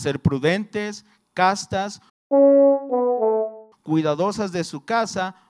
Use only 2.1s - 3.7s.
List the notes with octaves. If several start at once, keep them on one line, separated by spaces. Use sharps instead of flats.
C#4
B3
A3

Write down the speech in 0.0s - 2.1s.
ser prudentes, castas,